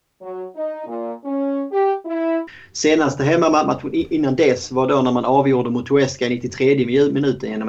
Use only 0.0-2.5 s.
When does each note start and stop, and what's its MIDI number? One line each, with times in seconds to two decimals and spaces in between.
0.21 0.43 54
0.55 0.84 63
0.86 1.12 46
1.23 1.63 61
1.71 1.92 67
2.05 2.38 64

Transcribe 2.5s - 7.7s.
Senaste hemmamatchen innan dess var då när man avgjorde mot Huesca i 93 minuten genom